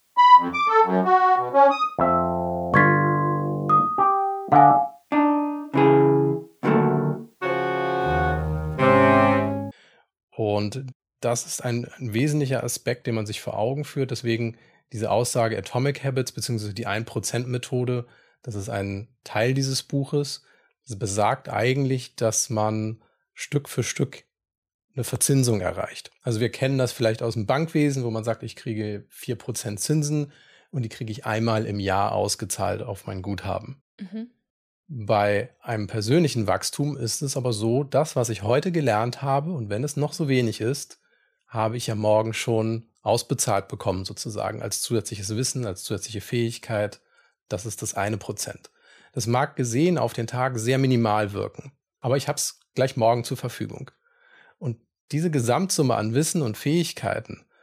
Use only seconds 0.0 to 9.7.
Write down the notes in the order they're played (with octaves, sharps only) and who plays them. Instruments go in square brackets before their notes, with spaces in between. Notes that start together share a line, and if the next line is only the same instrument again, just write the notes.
[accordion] B5
F2
D6
A4
F#2
F#4
B2
C#4
D#6
[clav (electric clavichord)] F2 E5
[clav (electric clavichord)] G1 F4 [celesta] C#6 G#6 B6
[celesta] D#6
[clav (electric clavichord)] G4
[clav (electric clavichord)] D3 D#5 [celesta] F5 G#5
[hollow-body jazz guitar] D4 D#4
C#3 E3 G#4
D2 A#2 D#3 F3 F#3 A3
[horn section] C#3 F3 F#4
[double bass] D#2 D#3
[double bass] G#1 C#4 [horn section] C3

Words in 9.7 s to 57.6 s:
Und das ist ein, ein wesentlicher Aspekt, den man sich vor Augen führt. Deswegen diese Aussage Atomic Habits beziehungsweise die 1%-Methode, das ist ein Teil dieses Buches. Das besagt eigentlich, dass man Stück für Stück eine Verzinsung erreicht. Also wir kennen das vielleicht aus dem Bankwesen, wo man sagt, ich kriege vier Prozent Zinsen und die kriege ich einmal im Jahr ausgezahlt auf mein Guthaben. Mhm. Bei einem persönlichen Wachstum ist es aber so, das, was ich heute gelernt habe, und wenn es noch so wenig ist, habe ich ja morgen schon ausbezahlt bekommen, sozusagen, als zusätzliches Wissen, als zusätzliche Fähigkeit. Das ist das eine Prozent. Das mag gesehen auf den Tag sehr minimal wirken. Aber ich habe es gleich morgen zur Verfügung. Und diese Gesamtsumme an Wissen und Fähigkeiten